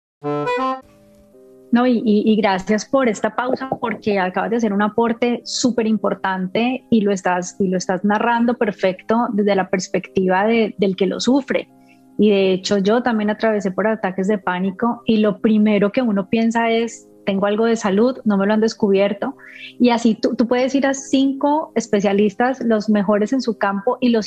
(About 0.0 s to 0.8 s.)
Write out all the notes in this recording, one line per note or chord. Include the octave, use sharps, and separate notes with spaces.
D3
B4
C4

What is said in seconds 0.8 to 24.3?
No, y, gracias por esta pausa porque acabas de hacer un aporte súper importante y lo estás y lo estás narrando perfecto desde la perspectiva del que lo sufre. Y de hecho yo también atravesé por ataques de pánico y lo primero que uno piensa es tengo algo de salud, no me lo han descubierto. Y así tú, puedes ir a cinco especialistas, los mejores en su campo, y los